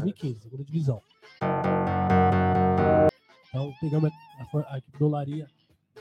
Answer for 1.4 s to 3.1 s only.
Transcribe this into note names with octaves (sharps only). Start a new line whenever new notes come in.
F#1
F#1
F#2
F#2
F#2
F#2
D#2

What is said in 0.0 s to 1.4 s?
2015, segunda divisão.